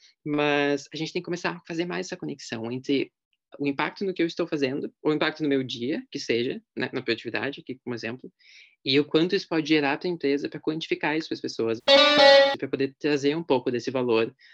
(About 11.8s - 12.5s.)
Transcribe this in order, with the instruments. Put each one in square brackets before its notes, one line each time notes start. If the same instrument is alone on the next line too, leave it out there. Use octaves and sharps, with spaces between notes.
[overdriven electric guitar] C#4
D4
C#4